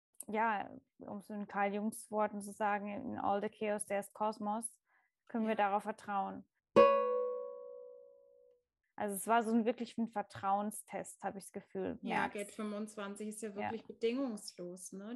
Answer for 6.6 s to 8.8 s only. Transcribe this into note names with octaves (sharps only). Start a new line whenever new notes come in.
B4 C#5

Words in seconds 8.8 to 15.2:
Also es war so ein wirklich ein Vertrauenstest, habe ich das Gefühl. Ja, Gate 25 ist ja wirklich ja. bedingungslos, ne?